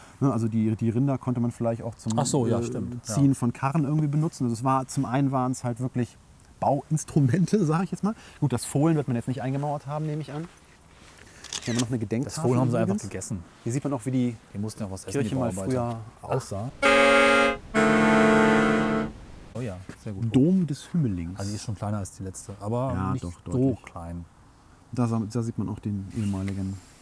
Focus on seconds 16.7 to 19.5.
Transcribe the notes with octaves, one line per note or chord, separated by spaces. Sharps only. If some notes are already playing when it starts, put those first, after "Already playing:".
A#3 C#4 G#4 C5 C#5 F5
A2 D3 D#3 F3 A3